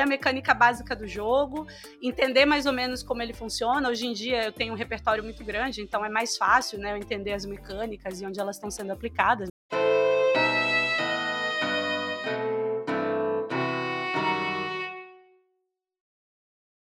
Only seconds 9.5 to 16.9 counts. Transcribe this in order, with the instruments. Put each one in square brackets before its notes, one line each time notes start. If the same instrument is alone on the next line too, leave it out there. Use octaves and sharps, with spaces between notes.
[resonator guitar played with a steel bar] A2 E3 A3 [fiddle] C5
[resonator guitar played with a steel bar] B2 G3 B3 D#4 [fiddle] E5
[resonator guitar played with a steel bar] A2 E3 B3 [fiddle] D#5
[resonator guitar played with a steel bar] G2 F#3 B3
B2 A3 C4
G2 E3 A3 C4
[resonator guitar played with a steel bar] E2 C3 E3 [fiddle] F#4
[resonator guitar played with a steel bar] F#2 D#3 G3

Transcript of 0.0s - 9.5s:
a mecânica básica do jogo, entender mais ou menos como ele funciona. Hoje em dia, eu tenho um repertório muito grande, então é mais fácil, né, eu entender as mecânicas e onde elas estão sendo aplicadas,